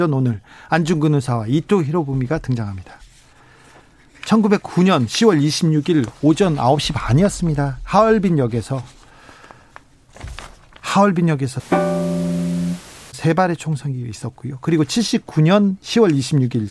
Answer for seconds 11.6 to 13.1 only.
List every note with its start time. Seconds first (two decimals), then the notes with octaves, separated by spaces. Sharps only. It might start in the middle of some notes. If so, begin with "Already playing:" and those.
11.72 F2 F#4 D5 G5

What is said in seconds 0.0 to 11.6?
전 오늘 안중근 의사와 이토 히로부미가 등장합니다. 1909년 10월 26일 오전 9시 반이었습니다. 하얼빈역에서 하얼빈역에서